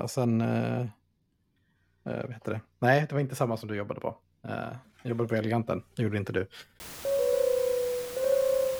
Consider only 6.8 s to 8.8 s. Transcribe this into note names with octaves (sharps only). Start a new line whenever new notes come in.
C#5
B4
C5
B4
C5
C#5
C5